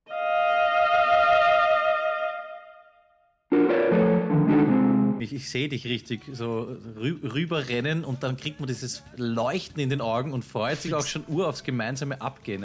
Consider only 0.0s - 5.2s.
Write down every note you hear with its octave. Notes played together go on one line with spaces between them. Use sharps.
D#5 F5
D4 F4 F#4 A#4
F4 A#4 B4 C#5 D5
F3 F#3 A3 A4 B4 C#5
D3 D#3 F3
G#3 B3 D4 D#4 F#4 A4
C3 G#3 C4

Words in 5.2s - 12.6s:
Ich, ich sehe dich richtig so rü rüberrennen und dann kriegt man dieses Leuchten in den Augen und freut sich auch schon ur aufs gemeinsame Abgehen.